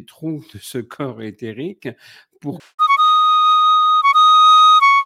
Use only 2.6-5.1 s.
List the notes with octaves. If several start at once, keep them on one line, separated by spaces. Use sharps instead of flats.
D#6
C#6
D#6
C#6
D#6
C#6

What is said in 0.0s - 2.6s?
trous de ce corps éthérique pour